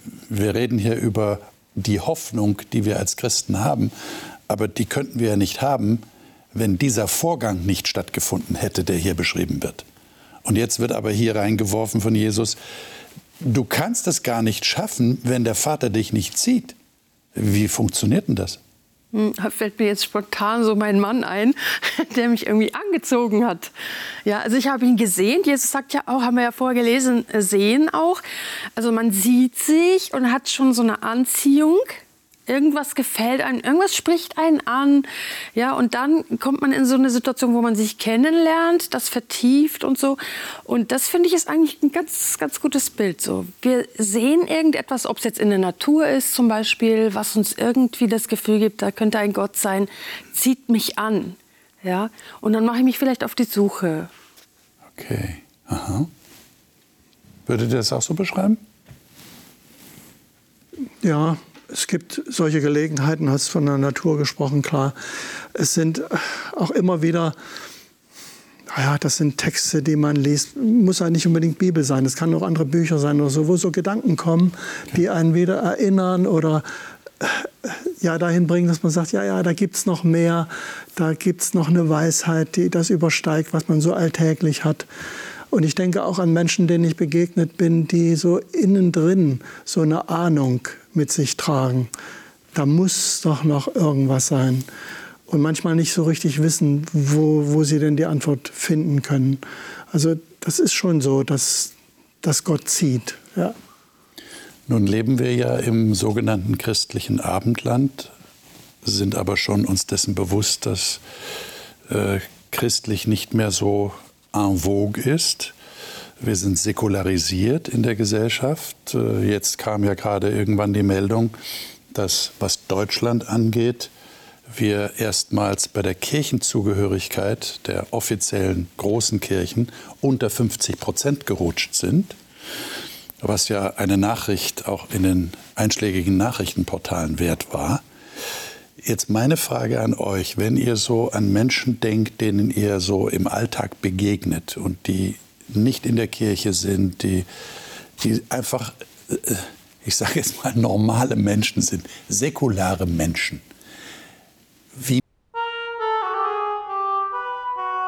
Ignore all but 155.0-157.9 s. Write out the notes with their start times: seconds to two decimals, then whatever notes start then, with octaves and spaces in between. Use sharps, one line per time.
155.35 A#4
155.80 A4
156.02 F#4
156.14 G4
156.24 G#4
156.68 G4
157.13 B4
157.57 F#4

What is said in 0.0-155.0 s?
wir reden hier über die Hoffnung, die wir als Christen haben, aber die könnten wir ja nicht haben, wenn dieser Vorgang nicht stattgefunden hätte, der hier beschrieben wird. Und jetzt wird aber hier reingeworfen von Jesus, du kannst es gar nicht schaffen, wenn der Vater dich nicht sieht. Wie funktioniert denn das? Hm, da fällt mir jetzt spontan so mein Mann ein, der mich irgendwie angezogen hat. Ja, also ich habe ihn gesehen. Jesus sagt ja auch, haben wir ja vorher gelesen, äh, sehen auch. Also man sieht sich und hat schon so eine Anziehung irgendwas gefällt einem, irgendwas spricht einen an, ja, und dann kommt man in so eine Situation, wo man sich kennenlernt, das vertieft und so. Und das finde ich ist eigentlich ein ganz, ganz gutes Bild. So, wir sehen irgendetwas, ob es jetzt in der Natur ist, zum Beispiel, was uns irgendwie das Gefühl gibt, da könnte ein Gott sein, zieht mich an, ja, und dann mache ich mich vielleicht auf die Suche. Okay, aha. Würdet ihr das auch so beschreiben? Ja, es gibt solche Gelegenheiten, hast von der Natur gesprochen, klar. Es sind auch immer wieder ja, das sind Texte, die man liest. Muss ja nicht unbedingt Bibel sein. Es kann auch andere Bücher sein oder so, wo so Gedanken kommen, die einen wieder erinnern oder äh, ja, dahin bringen, dass man sagt, ja, ja, da gibt es noch mehr, da gibt es noch eine Weisheit, die das übersteigt, was man so alltäglich hat. Und ich denke auch an Menschen, denen ich begegnet bin, die so innen drin so eine Ahnung mit sich tragen. Da muss doch noch irgendwas sein und manchmal nicht so richtig wissen, wo, wo sie denn die Antwort finden können. Also das ist schon so, dass, dass Gott zieht. Ja. Nun leben wir ja im sogenannten christlichen Abendland, sind aber schon uns dessen bewusst, dass äh, christlich nicht mehr so en vogue ist. Wir sind säkularisiert in der Gesellschaft. Äh, jetzt kam ja gerade irgendwann die Meldung, dass was Deutschland angeht, wir erstmals bei der Kirchenzugehörigkeit der offiziellen großen Kirchen unter 50 Prozent gerutscht sind, was ja eine Nachricht auch in den einschlägigen Nachrichtenportalen wert war. Jetzt meine Frage an euch, wenn ihr so an Menschen denkt, denen ihr so im Alltag begegnet und die nicht in der Kirche sind, die, die einfach, äh, ich sage jetzt mal, normale Menschen sind, säkulare Menschen. Wie